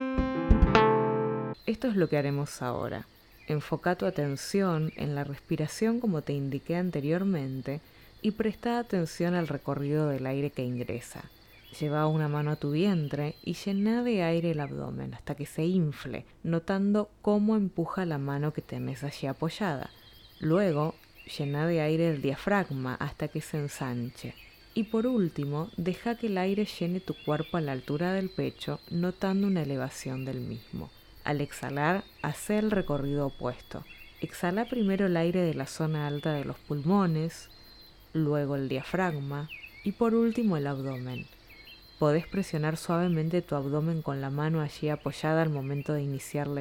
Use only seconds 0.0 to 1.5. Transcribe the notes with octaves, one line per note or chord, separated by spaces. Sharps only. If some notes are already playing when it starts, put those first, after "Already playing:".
Already playing: C4
A3 C4
E3
D3 A3
C3 G3
A3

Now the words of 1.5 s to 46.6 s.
Esto es lo que haremos ahora. Enfoca tu atención en la respiración como te indiqué anteriormente y presta atención al recorrido del aire que ingresa. Lleva una mano a tu vientre y llena de aire el abdomen hasta que se infle, notando cómo empuja la mano que tenés allí apoyada. Luego, llena de aire el diafragma hasta que se ensanche. Y por último, deja que el aire llene tu cuerpo a la altura del pecho, notando una elevación del mismo. Al exhalar, hace el recorrido opuesto. Exhala primero el aire de la zona alta de los pulmones, luego el diafragma y por último el abdomen. Podés presionar suavemente tu abdomen con la mano allí apoyada al momento de iniciar la